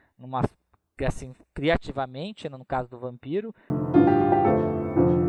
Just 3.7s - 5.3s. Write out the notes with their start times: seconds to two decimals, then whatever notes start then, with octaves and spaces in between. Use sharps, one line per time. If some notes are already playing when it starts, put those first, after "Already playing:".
Already playing: F1 F2 D3 A3
3.94 A1 G2 D3 F4
4.07 G4
4.20 F4
4.32 G4
4.45 G1 F2 F3 A3 A4
4.96 F1 F2 D3 F3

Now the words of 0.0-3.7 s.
numa, assim, criativamente, no caso do vampiro,